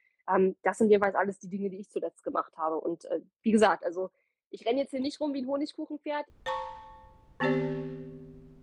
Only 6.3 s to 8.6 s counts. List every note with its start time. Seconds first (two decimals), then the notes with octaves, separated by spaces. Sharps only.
6.46 C5 A5 A#5 C#6
7.40 D#3 B3 C4 G4 C5 D5